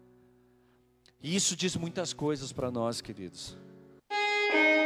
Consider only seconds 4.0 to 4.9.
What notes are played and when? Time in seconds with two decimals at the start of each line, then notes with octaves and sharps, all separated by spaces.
4.11 G#4
4.52 D#4